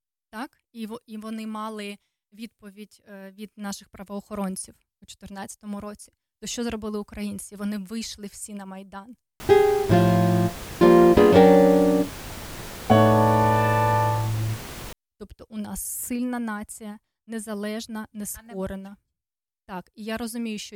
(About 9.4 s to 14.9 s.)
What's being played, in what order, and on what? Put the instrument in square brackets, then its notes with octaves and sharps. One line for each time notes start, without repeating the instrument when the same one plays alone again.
[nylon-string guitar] G4 G#4
A2 F3 F4
F3 G3 A#3 F4
G3 A#3 B3 D4 F4 G#4
F#3 C#4 D4 A#4 G5
[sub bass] A2 [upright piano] A3 D#4 [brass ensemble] B4 D5 A5 [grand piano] C#5 F#5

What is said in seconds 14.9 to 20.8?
Тобто, у нас сильна нація, незалежна, нескорена. Так, і я розумію, що